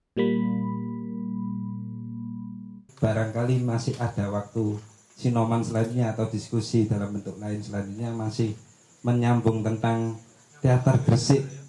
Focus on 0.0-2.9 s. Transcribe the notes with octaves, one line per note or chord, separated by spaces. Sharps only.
A#2 G3 A#3 B5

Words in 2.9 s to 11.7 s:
Barangkali masih ada waktu sinoman selanjutnya atau diskusi dalam bentuk lain selanjutnya masih menyambung tentang teater Gresik.